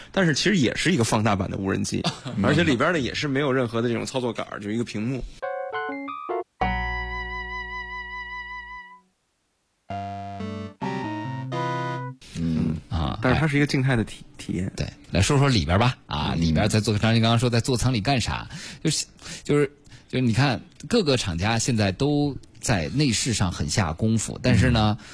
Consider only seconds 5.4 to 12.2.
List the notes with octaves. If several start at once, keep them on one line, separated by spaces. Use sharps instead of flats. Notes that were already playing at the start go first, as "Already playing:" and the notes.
C5 C#5 F#5
A4 F#5 C6 F#6
C#4 C7
D6 D#6
F4 F#4 A4 A#4 E5 F5
A#1 F#3 B5
G2 F5
G2 A3 D4
D2 C3 F#3 G3 G4 A5 A#5
A2 D#4
C3
E3 F4 B4 D#5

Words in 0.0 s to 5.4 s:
但是其实也是一个放大版的无人机，而且里边呢也是没有任何的这种操作杆儿，就是一个屏幕。